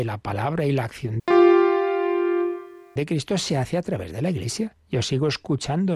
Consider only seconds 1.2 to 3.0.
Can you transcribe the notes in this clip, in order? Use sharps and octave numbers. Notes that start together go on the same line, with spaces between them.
F4 G4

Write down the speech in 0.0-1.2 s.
la palabra y la acción